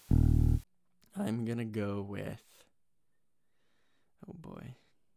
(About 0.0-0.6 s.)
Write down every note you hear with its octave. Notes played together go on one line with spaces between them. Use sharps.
D#1